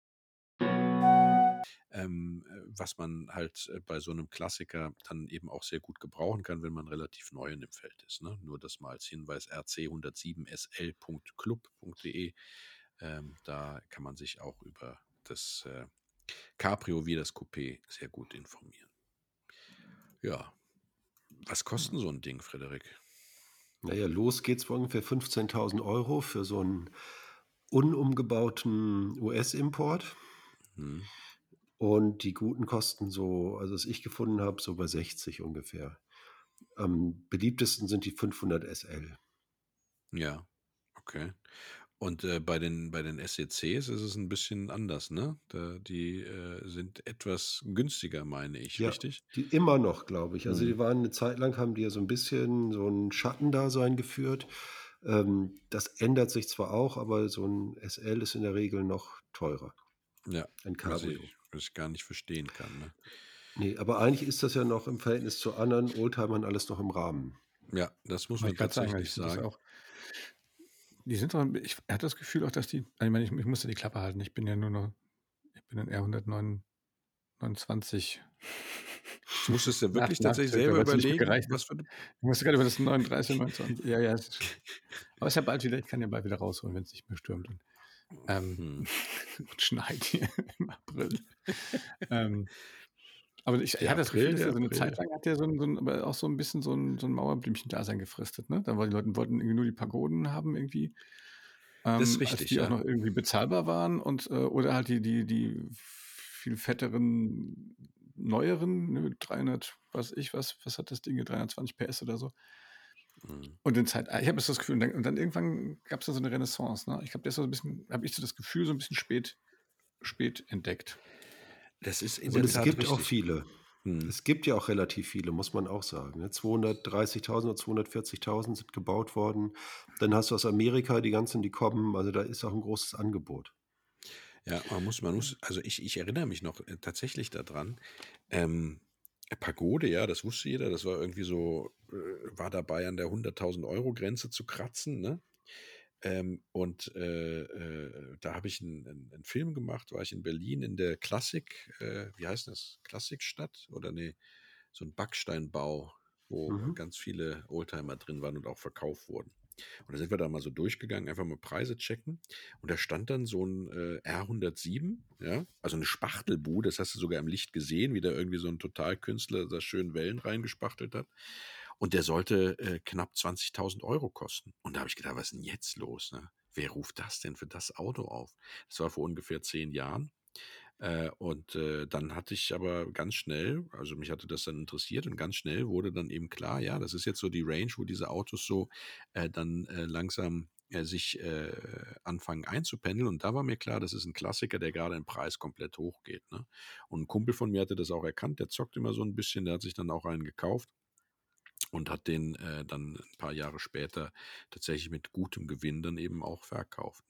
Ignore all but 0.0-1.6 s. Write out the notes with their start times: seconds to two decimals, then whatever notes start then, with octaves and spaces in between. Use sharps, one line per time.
0.61 B2 F#3 B3
1.01 F#5